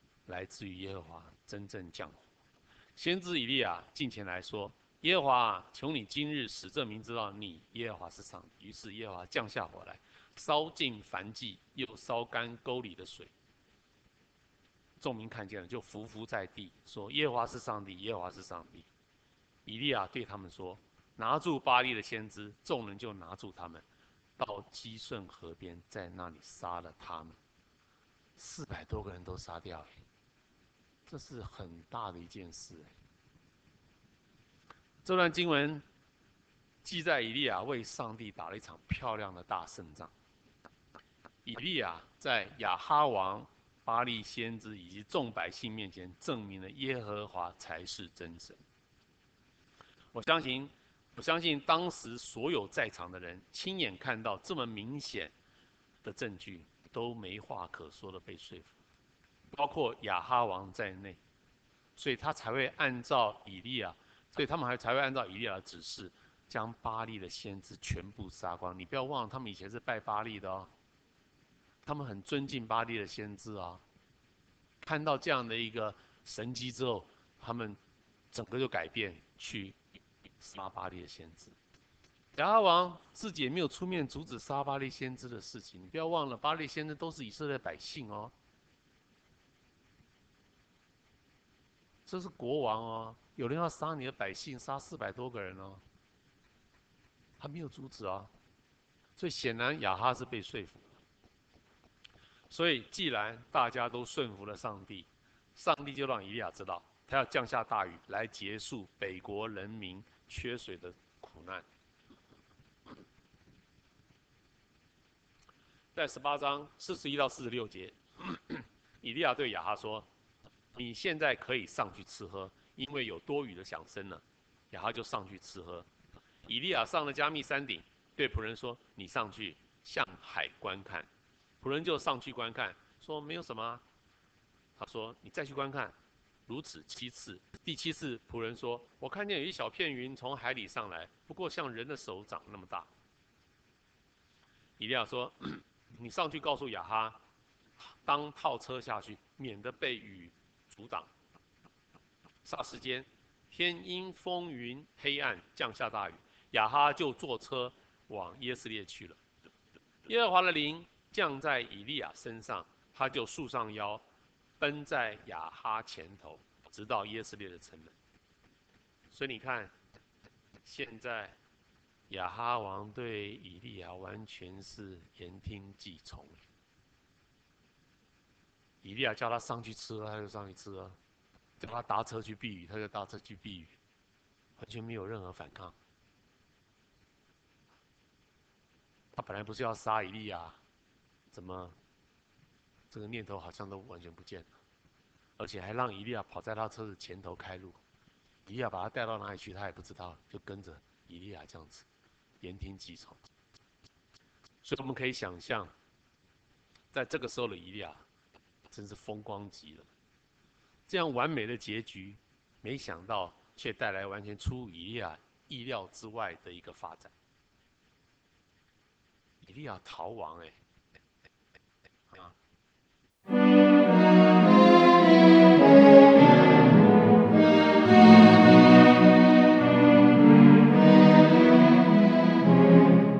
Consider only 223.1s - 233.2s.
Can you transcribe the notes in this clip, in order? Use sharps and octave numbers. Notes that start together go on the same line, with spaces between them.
G3 B3 D4
F#3 A#3 D#4 F#4
F3 G#3 C4 F4
F#3 B3 E4
D#3 G#3 C#4
C3 D#3 F#3 A#3 D4
A2 F3 G#3 B3
G3 A#3 D#4
A2 F3 A#3 D#4 F#4
B2 F#3 B3 D#4 F#4
F#3 B3 D#4 F#4
B2 G3 B3 D4
D3 G3 A#3
D#3 G3 B3 D#4
D#3 F#3 B3 E4
F3 G#3 B3 E4
C3 F3 G#3 C#4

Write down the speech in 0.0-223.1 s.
来自于耶和华真正降火。”先知以利亚近前来说：“耶和华，求你今日使这民知道你耶和华是上帝。”于是耶和华降下火来，烧尽凡祭，又烧干沟里的水。众民看见了，就伏伏在地，说：“耶和华是上帝，耶和华是上帝。”以利亚对他们说：“拿住巴力的先知。”众人就拿住他们，到基顺河边，在那里杀了他们，四百多个人都杀掉了。这是很大的一件事。这段经文记载以利亚为上帝打了一场漂亮的大胜仗。以利亚在亚哈王、巴力先知以及众百姓面前证明了耶和华才是真神。我相信，我相信当时所有在场的人亲眼看到这么明显的证据，都没话可说的被说服。包括亚哈王在内，所以他才会按照以利亚，所以他们还才会按照以利亚的指示，将巴力的先知全部杀光。你不要忘了，他们以前是拜巴力的哦，他们很尊敬巴力的先知啊。看到这样的一个神迹之后，他们整个就改变，去杀巴力的先知。亚哈王自己也没有出面阻止杀巴力先知的事情。你不要忘了，巴力先知都是以色列百姓哦。这是国王哦，有人要杀你的百姓，杀四百多个人哦，他没有阻止啊，所以显然亚哈是被说服。所以既然大家都顺服了上帝，上帝就让以利亚知道，他要降下大雨来结束北国人民缺水的苦难。在十八章四十一到四十六节，以利亚对亚哈说。你现在可以上去吃喝，因为有多余的响声了。然后就上去吃喝。以利亚上了迦密山顶，对仆人说：“你上去向海观看。”仆人就上去观看，说：“没有什么啊。”他说：“你再去观看。”如此七次，第七次仆人说：“我看见有一小片云从海里上来，不过像人的手掌那么大。”以利亚说：“你上去告诉亚哈，当套车下去，免得被雨。”阻挡。霎时间，天阴风云黑暗，降下大雨。亚哈就坐车往耶斯列去了。耶和华的灵降在以利亚身上，他就束上腰，奔在亚哈前头，直到耶斯列的城门。所以你看，现在亚哈王对以利亚完全是言听计从。以利亚叫他上去吃，他就上去吃了；叫他搭车去避雨，他就搭车去避雨，完全没有任何反抗。他本来不是要杀以利亚，怎么这个念头好像都完全不见了？而且还让伊利亚跑在他车子前头开路，伊利亚把他带到哪里去，他也不知道，就跟着伊利亚这样子，言听计从。所以我们可以想象，在这个时候的伊利亚。真是风光极了，这样完美的结局，没想到却带来完全出乎以利亚意料之外的一个发展。伊利亚逃亡哎，啊，